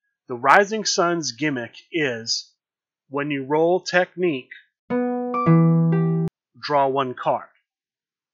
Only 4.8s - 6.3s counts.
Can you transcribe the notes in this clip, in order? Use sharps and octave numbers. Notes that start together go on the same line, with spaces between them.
B3
D6
E3
G4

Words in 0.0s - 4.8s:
The Rising Sun's gimmick is when you roll technique,